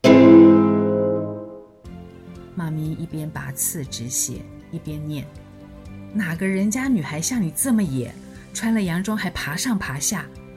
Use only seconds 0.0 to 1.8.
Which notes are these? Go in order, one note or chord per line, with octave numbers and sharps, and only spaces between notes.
G#2 E3 G#3 C4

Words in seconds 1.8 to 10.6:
妈咪一边拔刺止血，一边念：“哪个人家女孩像你这么野，穿了洋装还爬上爬下？